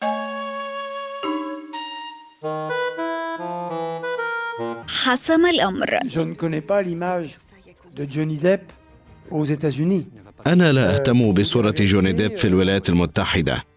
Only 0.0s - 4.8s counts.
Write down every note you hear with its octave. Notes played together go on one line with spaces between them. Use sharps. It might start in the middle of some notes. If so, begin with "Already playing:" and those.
A3 C#5 D#5 G#5
D4 D#4 G4
A#5
D#3
B4
E4
F3
E3
B4
A#4
A#2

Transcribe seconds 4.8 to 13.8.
حسم الأمر. Je ne connais pas l'image de Johnny Depp aux États-Unis. أنا لا أهتم بصورة جوني ديب في الولايات المتحدة.